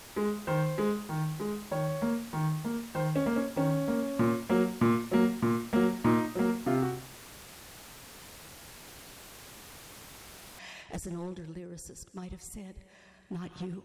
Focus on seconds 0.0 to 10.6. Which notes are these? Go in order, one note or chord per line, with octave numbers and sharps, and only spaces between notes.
G#3
D#3 C5
G#3
D#3
G#3
D#3 C#5
A#3
D#3
A#3
D#3 C5
C#4
A#3
C#4
D#3 C#4
A#3
A#2
F#3 A#3
A#2
F#3 A#3
A#2
F#3 A#3
A#2 D#4
F#3 A#3
C3 F4
F#4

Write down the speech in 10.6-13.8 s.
as an older lyricist might have said, not you,